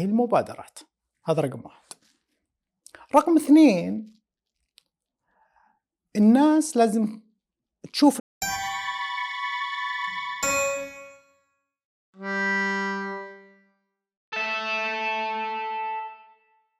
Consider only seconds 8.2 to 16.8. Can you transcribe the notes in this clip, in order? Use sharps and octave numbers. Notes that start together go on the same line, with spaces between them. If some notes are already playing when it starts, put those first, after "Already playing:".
G5 B5 C#6 A6
C#4
G3
A4 E5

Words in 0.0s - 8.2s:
المبادرات. هذا رقم واحد. رقم اثنين الناس لازم تشوف